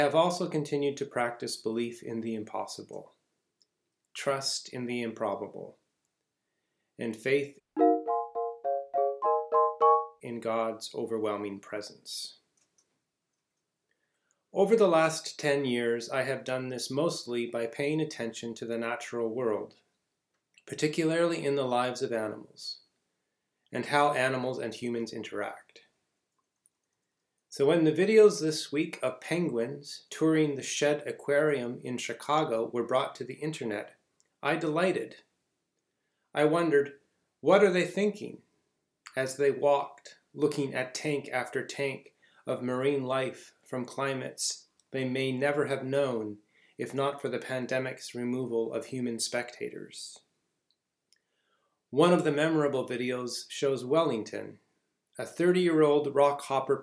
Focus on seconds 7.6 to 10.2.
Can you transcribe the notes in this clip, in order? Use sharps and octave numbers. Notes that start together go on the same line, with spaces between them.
D#4 F#4 A#4 F5
A#4 F5 G#5 C6
A#4 F5 G#5 C6
G#4 C#5 F5
G#4 C#5 F5
A#4 D#5 G#5 C6
A#4 D#5 G#5 C6
A#4 D#5 G#5 C#6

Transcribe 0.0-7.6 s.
have also continued to practice belief in the impossible, trust in the improbable, and faith